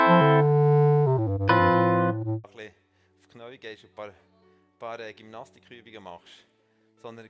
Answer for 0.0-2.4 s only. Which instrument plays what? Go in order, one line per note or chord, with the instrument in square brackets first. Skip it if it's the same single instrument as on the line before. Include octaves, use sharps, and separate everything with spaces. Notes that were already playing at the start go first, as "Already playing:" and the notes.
Already playing: [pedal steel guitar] C4 E4 A4 C5
[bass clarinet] F3
D3
C3
A2
G2
G2
[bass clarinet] A2 [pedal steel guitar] F3 C4 F4 B4
[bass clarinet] G2
A2
A2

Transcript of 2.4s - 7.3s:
ein bisschen auf Knie gehst und ein paar, ein paar äh, Gymnastikübungen machst, sondern